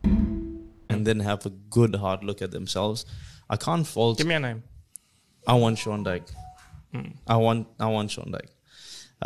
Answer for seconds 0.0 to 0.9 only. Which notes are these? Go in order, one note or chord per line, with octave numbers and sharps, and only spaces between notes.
G#3
A3
E4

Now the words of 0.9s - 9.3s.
and then have a good hard look at themselves. I can't fault. Give me a name. I want Sean Dyche. Hmm. I want I want Sean Dyche.